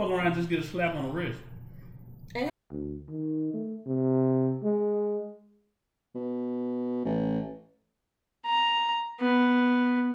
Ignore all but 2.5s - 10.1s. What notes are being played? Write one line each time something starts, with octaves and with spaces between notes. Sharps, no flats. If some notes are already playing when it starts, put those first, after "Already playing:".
D2
D#3
A3
C3
G#3
B2
A1
A#5
B3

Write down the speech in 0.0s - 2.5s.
fuck around and just get a slap on the wrist. And